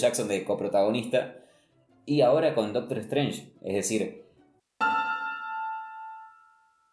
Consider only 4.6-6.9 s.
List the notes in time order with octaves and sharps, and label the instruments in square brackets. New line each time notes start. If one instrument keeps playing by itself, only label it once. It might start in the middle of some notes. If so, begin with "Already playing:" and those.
[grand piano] A5 E6 F6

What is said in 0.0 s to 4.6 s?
Jackson de coprotagonista, y ahora con Doctor Strange, es decir,